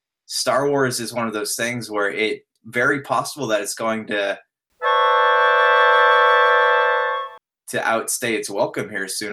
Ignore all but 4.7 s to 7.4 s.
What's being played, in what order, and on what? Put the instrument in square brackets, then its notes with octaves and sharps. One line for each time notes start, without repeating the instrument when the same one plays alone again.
[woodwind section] B4 C5 D5 E5 A5 C#6